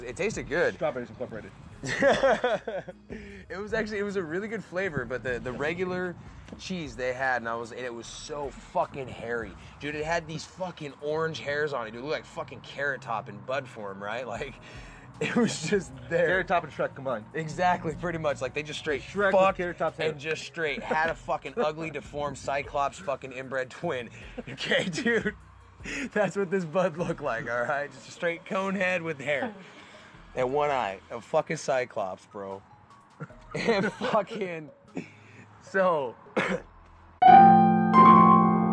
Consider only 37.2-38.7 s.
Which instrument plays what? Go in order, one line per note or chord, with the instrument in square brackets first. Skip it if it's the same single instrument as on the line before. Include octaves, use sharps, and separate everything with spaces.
[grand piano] F#5
A2 F3 G5
A2 F3 C6
C#6
C6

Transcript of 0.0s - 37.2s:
It tasted good. Strawberries incorporated. it was actually it was a really good flavor, but the the regular cheese they had, and I was and it was so fucking hairy, dude. It had these fucking orange hairs on it. It looked like fucking carrot top in bud form, right? Like it was just there. Carrot Top and Shrek combined. Exactly, pretty much. Like they just straight Shrek fucked Carrot Top's hair. and just straight had a fucking ugly, deformed Cyclops fucking inbred twin. Okay, dude. That's what this bud looked like, all right? Just a straight cone head with hair and one eye. A fucking Cyclops, bro. And fucking. So.